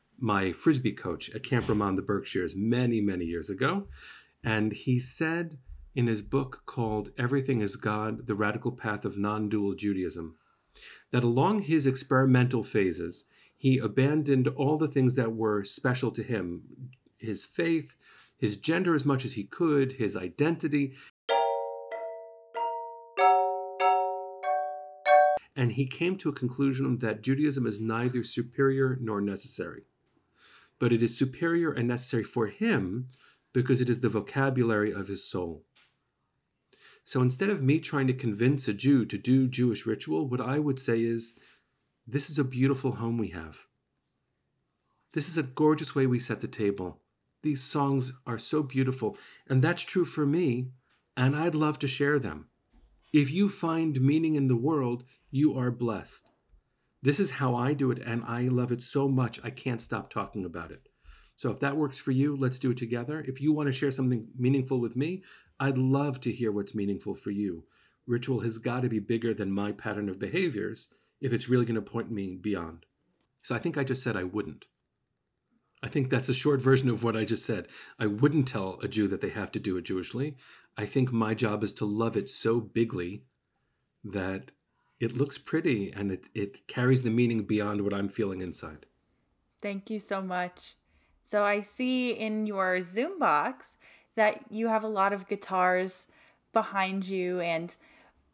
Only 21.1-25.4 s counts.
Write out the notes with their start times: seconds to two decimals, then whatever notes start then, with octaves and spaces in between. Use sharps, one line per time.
21.29 A#4 C#5 E5 G5 A#5
21.91 A#4 E5 A#5
22.54 A#4 E5 A#5
23.17 G4 C#5 F#5 A#5 E6
23.80 G4 C#5 F#5 A#5 E6
24.43 D5 F#5 C#6 G6
25.06 D5 F#5 C#6 G6